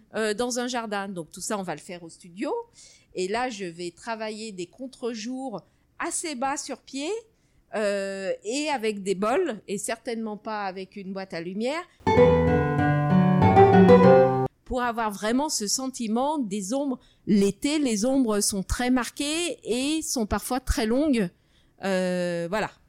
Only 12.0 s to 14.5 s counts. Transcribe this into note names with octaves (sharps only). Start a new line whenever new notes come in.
A4
E2 B4
D3
D3
F#3
A2 A4
G4
F#3 F#4
B4
C3 C5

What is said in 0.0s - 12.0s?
euh, dans un jardin. Donc tout ça, on va le faire au studio. Et là, je vais travailler des contre-jours assez bas sur pied et avec des bols et certainement pas avec une boîte à lumière